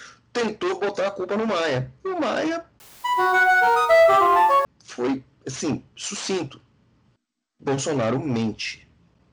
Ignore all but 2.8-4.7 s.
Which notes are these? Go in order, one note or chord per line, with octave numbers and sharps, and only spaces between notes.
B5
F#4
F#5
F#5
A#4
D#6
E5
G4
F4
A5
C#5